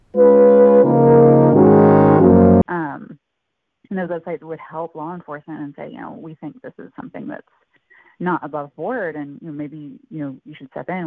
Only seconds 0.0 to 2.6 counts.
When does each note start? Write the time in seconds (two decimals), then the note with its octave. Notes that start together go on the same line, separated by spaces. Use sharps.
0.16 G#3 C#4 F4 B4
0.84 C#3 F3 A#3 D#4 A#4
1.52 G#2 D#3 G#3 C#4 F#4
2.20 F#2 F3 A#3